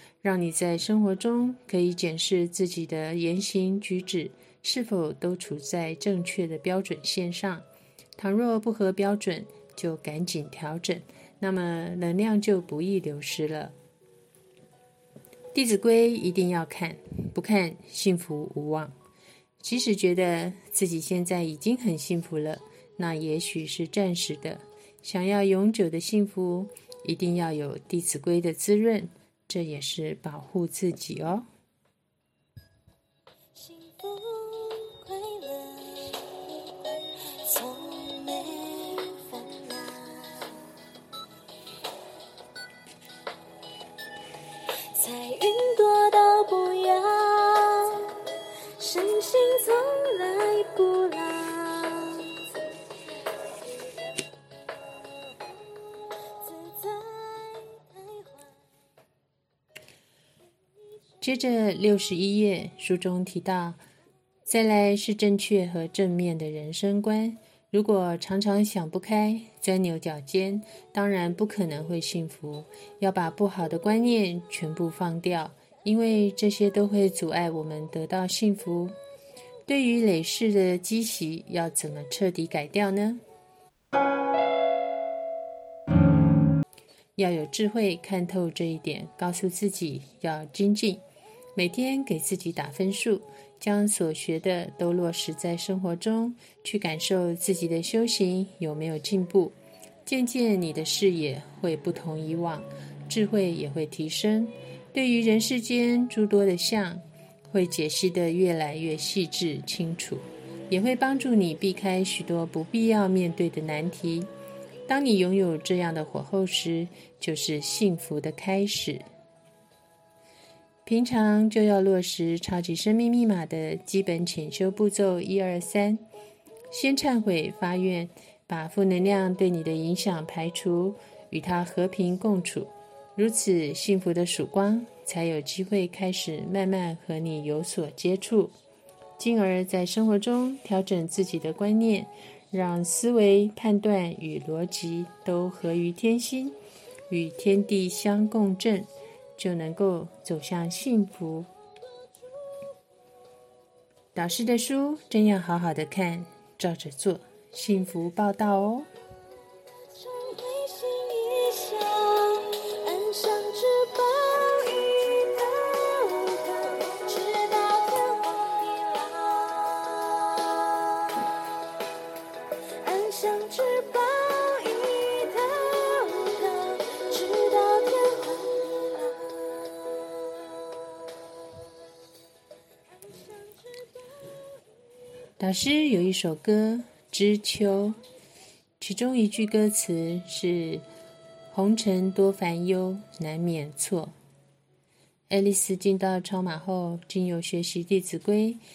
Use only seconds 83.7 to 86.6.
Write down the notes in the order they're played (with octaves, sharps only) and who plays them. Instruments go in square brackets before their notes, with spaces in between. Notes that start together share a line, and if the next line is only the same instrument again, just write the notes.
[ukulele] C#4 B4 G#5
[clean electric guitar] E5 F5
[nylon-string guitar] F2 A2 D4 [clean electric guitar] D#3 C#4